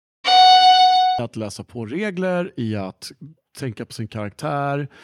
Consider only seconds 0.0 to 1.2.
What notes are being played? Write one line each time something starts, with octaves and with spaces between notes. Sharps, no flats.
F#5